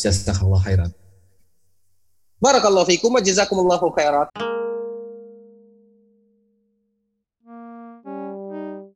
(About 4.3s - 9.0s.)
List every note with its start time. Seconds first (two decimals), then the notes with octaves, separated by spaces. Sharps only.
4.35 G#3 A#3
7.43 A#3
8.06 G3 C#4
8.48 D#4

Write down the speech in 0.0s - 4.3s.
Jazakallah khairan. Barakallahu fikum wa jazakumullahu khairan.